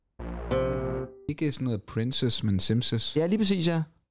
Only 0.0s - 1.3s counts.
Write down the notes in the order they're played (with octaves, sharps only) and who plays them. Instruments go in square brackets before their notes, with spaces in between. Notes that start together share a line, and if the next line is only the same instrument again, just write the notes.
[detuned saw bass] A#1
[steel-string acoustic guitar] C3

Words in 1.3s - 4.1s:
ikke sådan noget Princess, men Simpsons. Ja, lige præcis, ja.